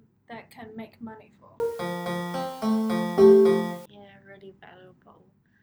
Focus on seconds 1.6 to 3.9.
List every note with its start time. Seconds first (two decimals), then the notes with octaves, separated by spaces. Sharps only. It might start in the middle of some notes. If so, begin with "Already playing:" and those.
Already playing: A#4
1.79 F3
2.06 F3
2.34 C4
2.62 A3
2.90 F3
3.18 A3 G4
3.46 F3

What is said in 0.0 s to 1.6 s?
that can make money for.